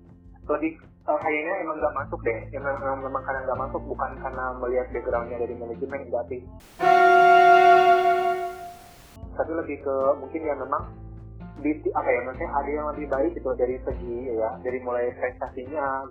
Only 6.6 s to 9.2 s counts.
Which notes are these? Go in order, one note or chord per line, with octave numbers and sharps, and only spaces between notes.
F#4 F5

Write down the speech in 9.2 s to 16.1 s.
tapi lebih ke mungkin ya memang di apa ya maksudnya ada yang lebih baik gitu dari segi ya dari mulai prestasinya